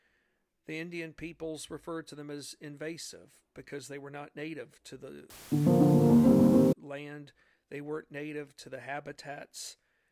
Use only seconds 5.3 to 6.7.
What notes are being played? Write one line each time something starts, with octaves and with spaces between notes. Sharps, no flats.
D3
F3 A#3
D3
F3 A#3
D#2
D#3 G3 C4
D#2
D#3 G3 C4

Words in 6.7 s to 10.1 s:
land, they weren't native to the habitats.